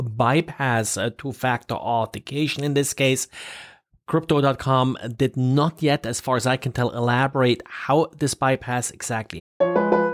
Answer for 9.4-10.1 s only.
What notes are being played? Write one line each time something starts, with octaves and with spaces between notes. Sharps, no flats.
F3 C#5
G#3 B4
F3 B4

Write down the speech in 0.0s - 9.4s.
bypass a two-factor authentication in this case. Crypto.com did not yet, as far as I can tell, elaborate how this bypass exactly